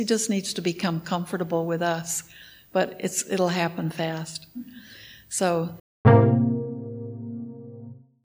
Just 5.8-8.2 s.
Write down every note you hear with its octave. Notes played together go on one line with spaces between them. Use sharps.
A2 C3 A#3